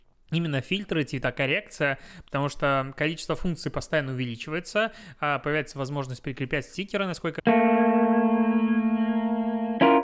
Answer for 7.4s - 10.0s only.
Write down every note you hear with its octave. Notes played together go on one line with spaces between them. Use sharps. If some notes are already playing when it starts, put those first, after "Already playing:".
A3 A#3
C#4 E4 F4 A#4